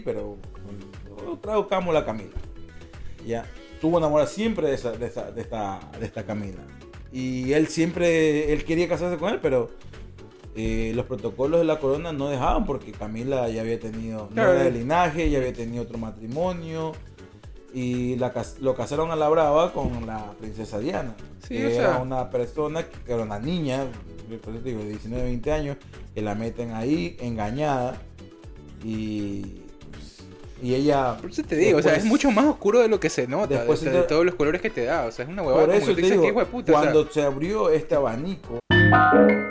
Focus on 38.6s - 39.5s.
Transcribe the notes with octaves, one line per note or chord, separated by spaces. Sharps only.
G#1 F3 A6 F#7
F#5 C6 D#6 F6 F#6
G#3 C#4 D4 A#4 B4 D#5
C7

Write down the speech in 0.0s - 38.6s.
pero bueno, traduzcamos la Camila. Ya. Tuvo enamorada siempre de, esa, de, esa- de esta, de esta Camila. Y él siempre, él quería casarse con él, pero eh, los protocolos de la corona no dejaban porque Camila ya había tenido, no Claro, era de linaje, ya había tenido otro matrimonio. Y la, lo casaron a la brava con la princesa Diana. Sí, que o era una persona, que era una niña, digo, de 19, 20 años, que la meten ahí engañada. Y, y ella... Por eso te digo, o sea, es mucho más oscuro de lo que se nota, Después de, de todos los colores que te da. O sea, es una huevada Por como eso tú te dices digo, de puta. o sea, cuando se abrió este abanico...